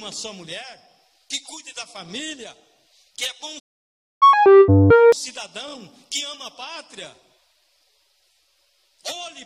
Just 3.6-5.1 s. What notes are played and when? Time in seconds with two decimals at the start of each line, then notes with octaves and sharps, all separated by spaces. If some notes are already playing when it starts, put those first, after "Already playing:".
4.22 C#6
4.33 G#5
4.46 G4
4.68 G2
4.90 A#4